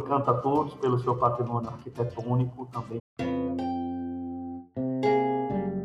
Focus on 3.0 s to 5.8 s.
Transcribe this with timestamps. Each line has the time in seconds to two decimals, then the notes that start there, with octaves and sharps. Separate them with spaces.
3.19 F2 C#3 B3
3.59 G5
4.77 C3
5.03 A#3 G#4
5.50 F#1 F#2 G3